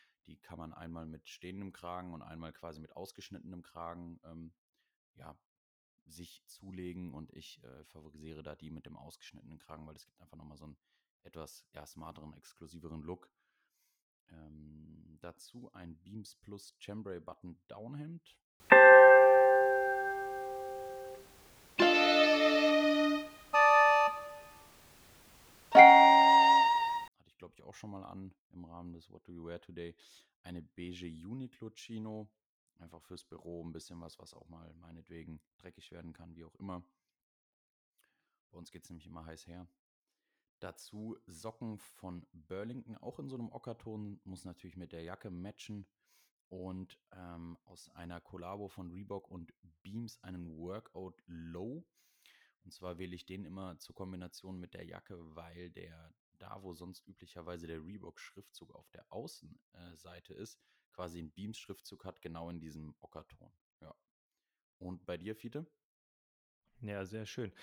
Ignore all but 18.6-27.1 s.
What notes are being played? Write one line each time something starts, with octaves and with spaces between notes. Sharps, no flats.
G4 C5 A5
D4 F4 A4 D#5 F5 A5
D5 A5 D#6
C#4 D#5 F#5 G5 A#5 C7